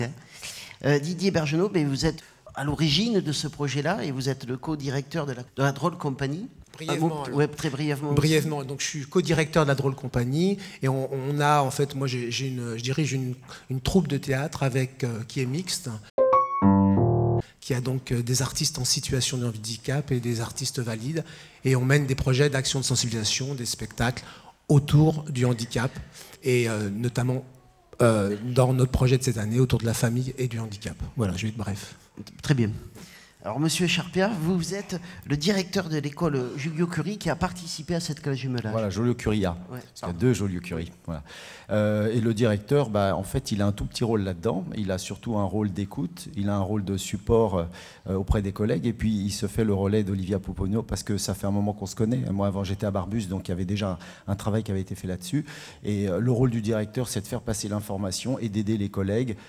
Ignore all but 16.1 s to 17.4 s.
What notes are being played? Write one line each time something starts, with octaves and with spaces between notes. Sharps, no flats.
C5
C#6
G2
D#1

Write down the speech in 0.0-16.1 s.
hein. Euh, Didier Bergenot, ben, vous êtes à l'origine de ce projet-là et vous êtes le co-directeur de la, de la Drôle Compagnie. Brièvement, alors. ouais, très brièvement. Brièvement, donc je suis co-directeur de la Drôle Compagnie et on, on a en fait, moi j'ai une, je dirige une, une troupe de théâtre avec euh, qui est mixte,